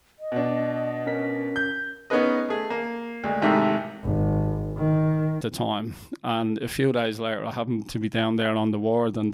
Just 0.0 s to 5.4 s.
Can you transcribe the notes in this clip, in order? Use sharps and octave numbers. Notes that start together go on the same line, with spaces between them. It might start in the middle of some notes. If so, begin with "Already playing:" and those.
D#5
B2 D4
C#4 A#4 B6
G6
B3 C#4 D#4 G#4 B4 D#5
A3 G#4
A#3
D2 G#3
A1 G#2 C3 D#3 A3 E5
G#1
D#3